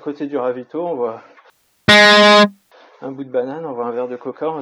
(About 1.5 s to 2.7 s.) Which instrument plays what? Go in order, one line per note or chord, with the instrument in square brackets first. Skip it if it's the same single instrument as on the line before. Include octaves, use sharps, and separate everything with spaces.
[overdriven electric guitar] G#3